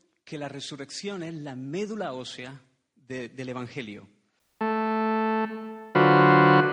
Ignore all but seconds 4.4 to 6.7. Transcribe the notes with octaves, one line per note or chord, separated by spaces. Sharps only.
A3
D3 F#3 F4 F#4 B4 C5